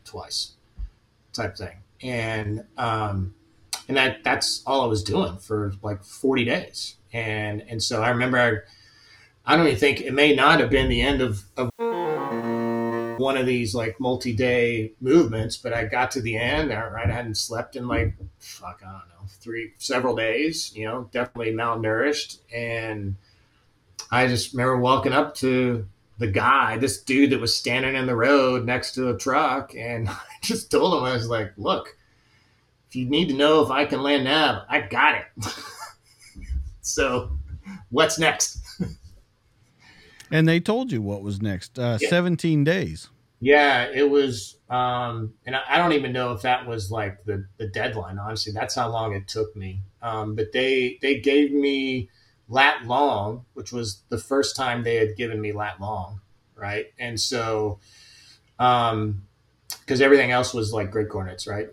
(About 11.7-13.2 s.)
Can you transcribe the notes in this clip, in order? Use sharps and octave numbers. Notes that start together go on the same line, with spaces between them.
A#3
F3
D#3
C#3
A#2
A#2
A#2